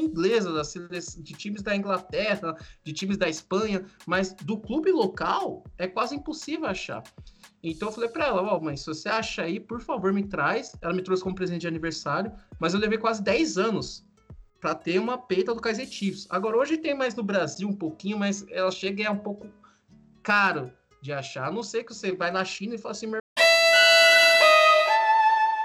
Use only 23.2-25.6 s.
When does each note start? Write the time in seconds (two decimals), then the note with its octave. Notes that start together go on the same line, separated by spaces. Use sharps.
23.37 E5
23.74 F#6
24.40 D#5
24.88 A5